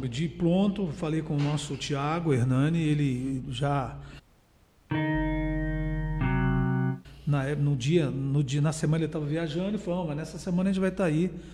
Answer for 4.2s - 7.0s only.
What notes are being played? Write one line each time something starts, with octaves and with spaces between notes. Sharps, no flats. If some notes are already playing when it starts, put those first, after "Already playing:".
D3 D#3 D#4
F#1
C3 F#3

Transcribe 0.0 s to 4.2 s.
De pronto, falei com o nosso Tiago Hernani, ele já